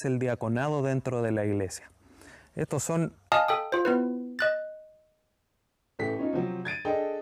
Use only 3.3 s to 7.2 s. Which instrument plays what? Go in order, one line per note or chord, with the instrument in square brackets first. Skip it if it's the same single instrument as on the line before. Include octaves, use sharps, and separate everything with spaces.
[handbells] D#5 F5 G#5 A5 D#6 F6
A4 G5 D#6
F4 C5
B3 E4 B4
D#5 F#6 A6
[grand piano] A1 E3 A3 G4 B6
C#4 D#4 F4
C3 F3 F#3 C4
G#6 A6 D7 D#7
D4 G#4 A4 D#5 G5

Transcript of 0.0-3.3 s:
el diaconado dentro de la iglesia. Estos son,